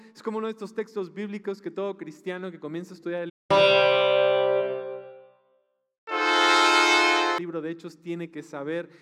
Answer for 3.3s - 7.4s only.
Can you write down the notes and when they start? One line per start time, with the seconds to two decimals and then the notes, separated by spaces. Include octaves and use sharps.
3.50 C3 G3
6.11 D#4 F4 F#4 G#4 A4 C5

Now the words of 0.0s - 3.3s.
Es como uno de estos textos bíblicos que todo cristiano que comienza a estudiar el